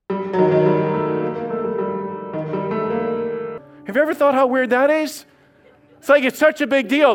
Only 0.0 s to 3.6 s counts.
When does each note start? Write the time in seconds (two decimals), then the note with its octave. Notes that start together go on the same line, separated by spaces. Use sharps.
0.10 G3
0.33 F#3
0.39 D#3
0.52 D#3
0.66 G3
0.94 A3
1.21 A#3
1.36 A#3
1.50 A3
1.64 G3
1.78 G3
2.33 D#3
2.53 G3
2.71 A3
2.90 A#3